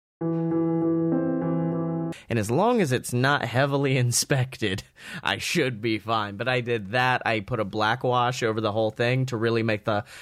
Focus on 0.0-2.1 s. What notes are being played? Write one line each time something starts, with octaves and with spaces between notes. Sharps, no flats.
E3
E3
E3
C4
E3
E3